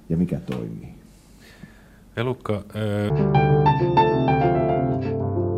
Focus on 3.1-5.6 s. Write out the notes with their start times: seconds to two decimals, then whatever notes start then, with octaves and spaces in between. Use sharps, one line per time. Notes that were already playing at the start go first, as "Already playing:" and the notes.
Already playing: D2
3.19 G3
3.34 D2 G5
3.50 D3
3.65 C2 A5
3.80 F3
3.96 A3 A5
4.12 C3
4.28 D2 G5
4.41 F3 F5
4.55 A3 E5
4.69 F5
4.74 C3
4.90 G2
5.05 A3
5.20 G2
5.36 F3